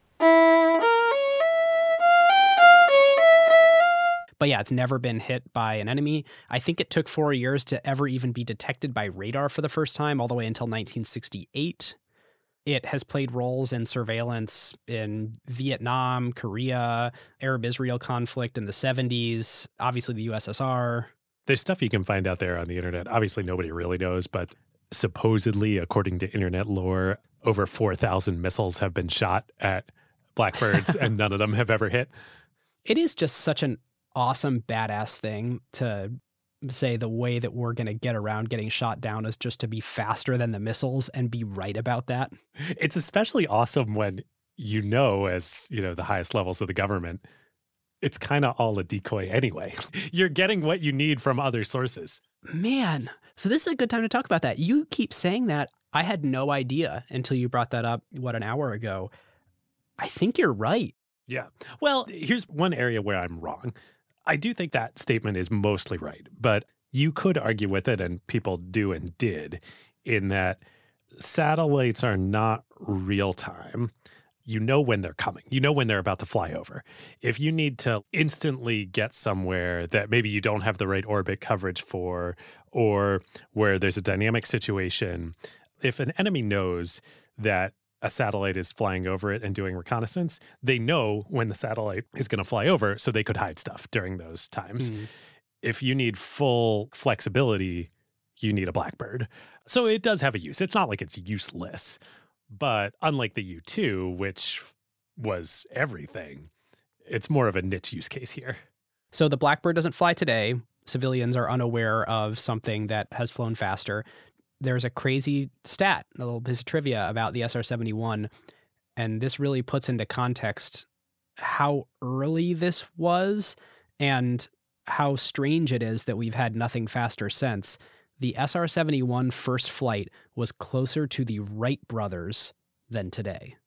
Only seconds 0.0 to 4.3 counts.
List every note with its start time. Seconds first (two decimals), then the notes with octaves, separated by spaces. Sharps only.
0.21 E4
0.81 A#4
1.11 C#5
1.41 E5
2.00 F5
2.30 G5
2.60 F5
2.90 C#5
3.20 E5
3.50 E5
3.80 F5